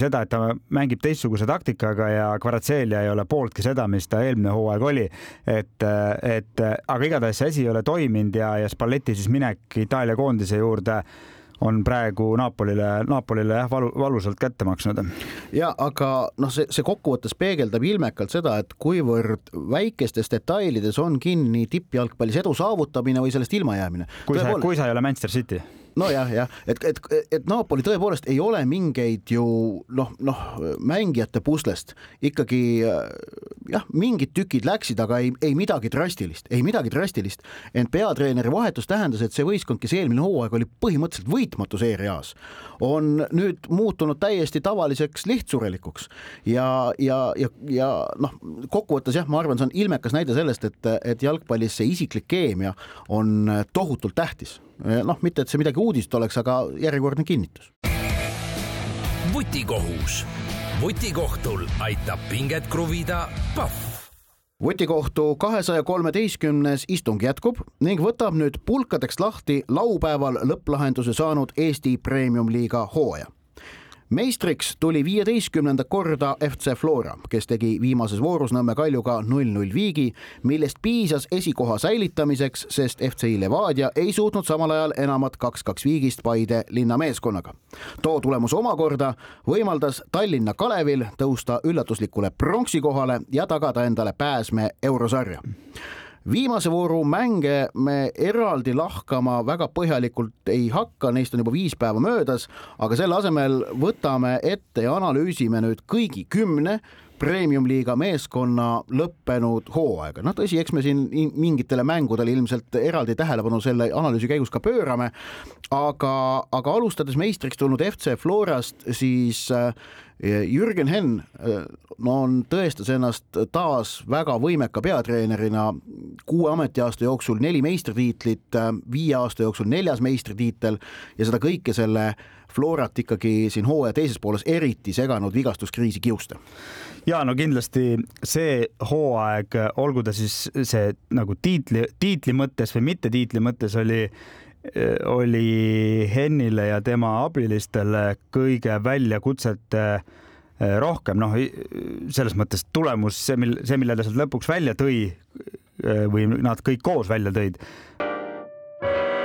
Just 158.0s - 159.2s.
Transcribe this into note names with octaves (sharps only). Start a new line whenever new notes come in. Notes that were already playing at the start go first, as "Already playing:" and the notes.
Already playing: G#2 F3 A#3 D4 G4 D5
D#3 G3 B3 E4 C#5